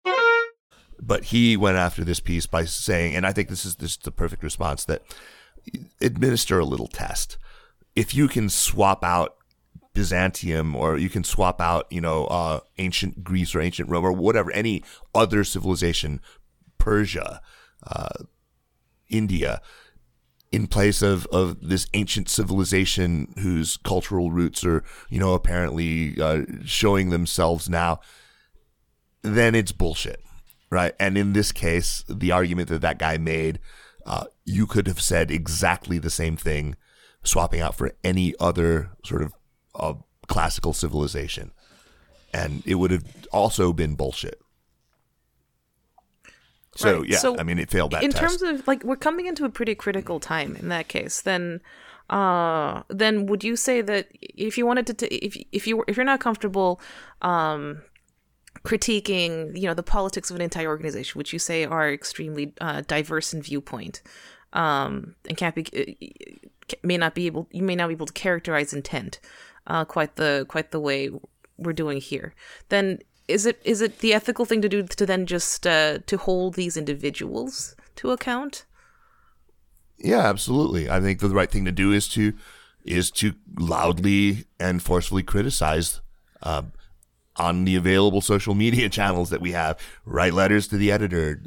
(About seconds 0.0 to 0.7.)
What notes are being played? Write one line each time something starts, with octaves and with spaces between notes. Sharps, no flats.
F#4
C5
A#4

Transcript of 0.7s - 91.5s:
But he went after this piece by saying, and I think this is this is the perfect response that administer a little test. If you can swap out Byzantium or you can swap out, you know, uh, ancient Greece or ancient Rome or whatever, any other civilization, Persia, uh, India, in place of, of this ancient civilization whose cultural roots are, you know, apparently uh, showing themselves now, then it's bullshit, right? And in this case, the argument that that guy made, uh, you could have said exactly the same thing, swapping out for any other sort of uh, classical civilization, and it would have also been bullshit. So Right. yeah, So, I mean, it failed that in test. terms of like we're coming into a pretty critical time in that case then uh then would you say that if you wanted to t- if if you were if you're not comfortable um critiquing you know the politics of an entire organization which you say are extremely uh, diverse in viewpoint um and can't be uh, may not be able you may not be able to characterize intent uh quite the quite the way we're doing here then is it is it the ethical thing to do to then just uh, to hold these individuals to account Yeah, absolutely. I think the right thing to do is to is to loudly and forcefully criticize um, on the available social media channels that we have. Write letters to the editor.